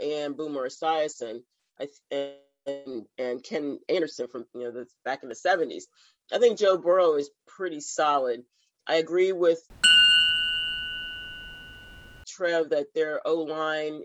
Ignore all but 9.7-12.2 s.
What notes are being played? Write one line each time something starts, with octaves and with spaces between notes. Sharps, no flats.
F#6 F7 F#7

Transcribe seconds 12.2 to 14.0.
Trev that their O line